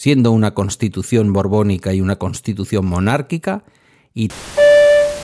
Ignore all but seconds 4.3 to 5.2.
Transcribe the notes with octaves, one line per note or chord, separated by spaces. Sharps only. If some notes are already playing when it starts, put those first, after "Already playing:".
D5